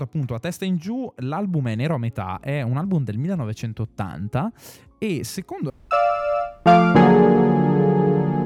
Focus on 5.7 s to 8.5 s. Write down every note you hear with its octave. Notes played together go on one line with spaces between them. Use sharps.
D5 F5 E6
F3 A3 F5 D6
D3 F3 F#3 A#3 G#4 A4